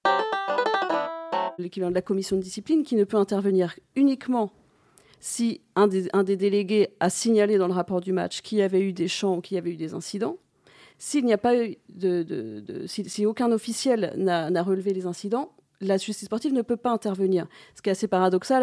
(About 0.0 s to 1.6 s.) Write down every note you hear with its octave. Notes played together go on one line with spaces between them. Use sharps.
F#3 C4 G4
A4
G4
G3 B3 D4
B4
A4
G4
F#4
E3 B3 D4 E4
F#3 A3 C4